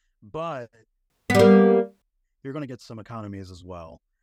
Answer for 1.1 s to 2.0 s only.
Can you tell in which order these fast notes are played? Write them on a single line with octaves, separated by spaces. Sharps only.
B3 G3 A#3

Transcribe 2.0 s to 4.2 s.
you're going to get some economies as well